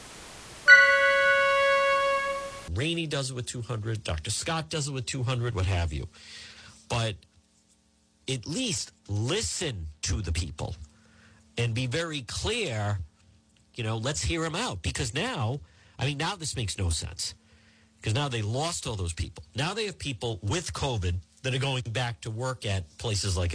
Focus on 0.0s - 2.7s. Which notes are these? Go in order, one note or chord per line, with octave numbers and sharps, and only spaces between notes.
C#5 F#6 B6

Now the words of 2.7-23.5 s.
Ranney does it with 200, Dr. Scott does it with 200, what have you. But at least listen to the people and be very clear. You know, let's hear them out because now I mean, now this makes no sense because now they lost all those people. Now they have people with COVID that are going back to work at places like